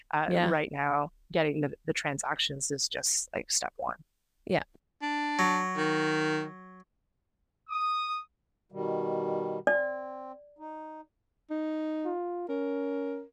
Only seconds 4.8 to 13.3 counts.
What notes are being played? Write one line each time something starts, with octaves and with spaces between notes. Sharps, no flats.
D4
F#3
D#3
D#6
B2 D#3 G3
C4 D5
D#4
D#4
F4
C#4 A#4